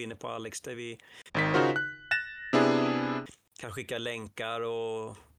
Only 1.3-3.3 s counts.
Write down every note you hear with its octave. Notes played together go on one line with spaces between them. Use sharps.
G#1 D#3 B6
C#3 D#4 F4 F#4 A#4 C5
F#6
F#6 A6 A#6 E7
C3 B3 D4 E4 G#4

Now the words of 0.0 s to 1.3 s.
inne på Alex, där vi